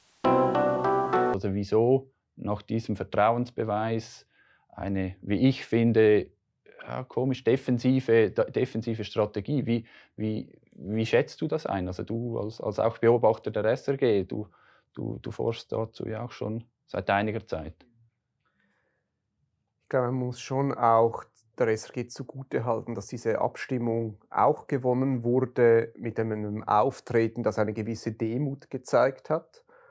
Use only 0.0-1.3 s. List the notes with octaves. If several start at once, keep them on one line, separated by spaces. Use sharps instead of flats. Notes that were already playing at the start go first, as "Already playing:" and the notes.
C2 B2 F#3 C4 E4
D4 F#4
E4 G4
B2 F#3 F#4 A4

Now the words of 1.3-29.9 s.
Also wieso nach diesem Vertrauensbeweis eine, wie ich finde, ja, komisch defensive, defensive Strategie. Wie, wie, wie schätzt du das ein? Also du als, als auch Beobachter der SRG, du, du, du forschst dazu ja auch schon seit einiger Zeit. Ich glaube, man muss schon auch der SRG zugutehalten, dass diese Abstimmung auch gewonnen wurde mit einem Auftreten, das eine gewisse Demut gezeigt hat,